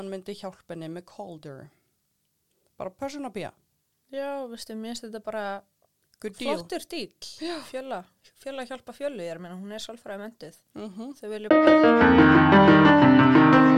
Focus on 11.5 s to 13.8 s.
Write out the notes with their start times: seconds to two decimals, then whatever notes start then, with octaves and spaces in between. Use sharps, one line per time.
11.51 D#4
11.67 D#4
11.83 A#3
12.01 F2
12.18 D#3
12.35 D#3
12.52 G3
12.68 D#3
12.85 D4
13.02 C3
13.19 C3
13.35 D#3
13.53 C4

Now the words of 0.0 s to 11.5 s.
hann myndi hjálpa henni með Calder. Bara person að býja. Já, veistu, mér finnst þetta bara flottur dýl. Fjöla, fjöla hjálpa fjölu, ég er að meina, hún er sálfræði mentuð. Mm -hmm. Þau vilja